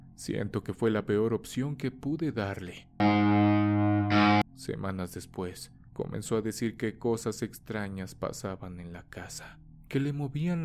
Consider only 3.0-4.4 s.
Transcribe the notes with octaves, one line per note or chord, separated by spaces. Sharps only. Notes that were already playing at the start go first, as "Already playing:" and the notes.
Already playing: G#2
G#2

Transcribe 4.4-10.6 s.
Semanas después, comenzó a decir que cosas extrañas pasaban en la casa, que le movían